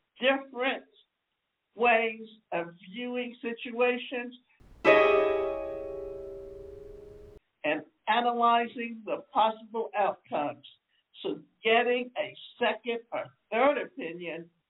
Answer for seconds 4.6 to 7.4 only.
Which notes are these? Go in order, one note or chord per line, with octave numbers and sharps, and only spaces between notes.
E4 G4 G#4 C#5 D#5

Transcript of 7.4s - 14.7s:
and analyzing the possible outcomes. So getting a second or third opinion